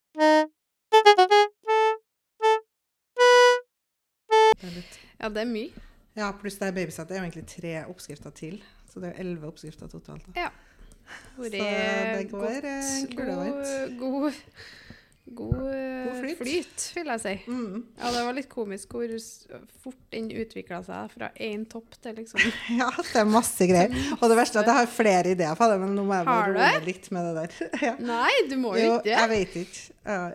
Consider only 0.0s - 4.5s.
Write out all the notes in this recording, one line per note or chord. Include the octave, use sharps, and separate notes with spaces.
D#4
A4
G#4
F#4
G#4
A4
A4
B4
A4